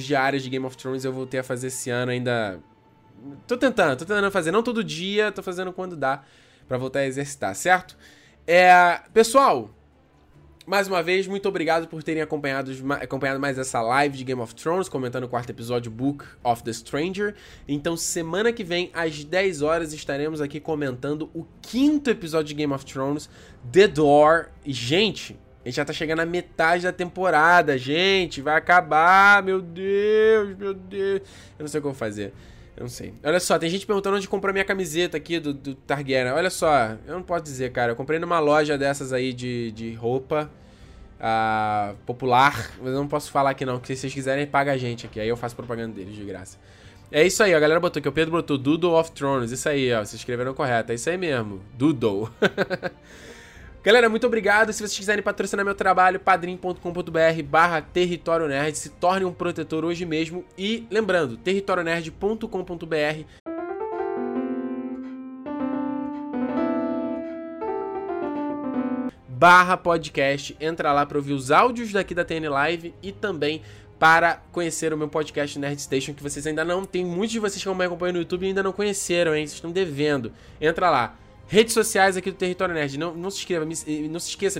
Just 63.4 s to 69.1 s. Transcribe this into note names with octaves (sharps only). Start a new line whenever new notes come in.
E4
F4
G4
A4
F4
G4
B3
C4
D4
C4
D4
B3
C4
D4
E4
A4
G4
A4
G4
F4
D4
D4
D4
C4
B3
C4